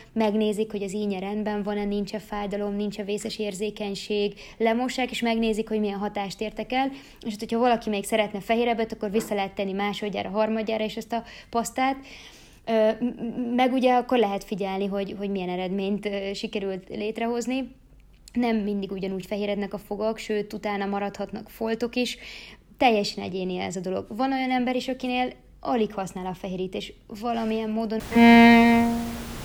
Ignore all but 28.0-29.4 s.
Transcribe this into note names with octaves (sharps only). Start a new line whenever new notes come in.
A#3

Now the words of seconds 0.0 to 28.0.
megnézik, hogy az ínye rendben van-e, nincs-e fájdalom, nincs-e vészes érzékenység, lemossák, és megnézik, hogy milyen hatást értek el, és hát, hogyha valaki még szeretne fehérebbet, akkor vissza lehet tenni másodjára, harmadjára is ezt a pasztát, meg ugye akkor lehet figyelni, hogy, hogy milyen eredményt sikerült létrehozni. Nem mindig ugyanúgy fehérednek a fogak, sőt, utána maradhatnak foltok is. Teljesen egyéni ez a dolog. Van olyan ember is, akinél alig használ a fehérítés. Valamilyen módon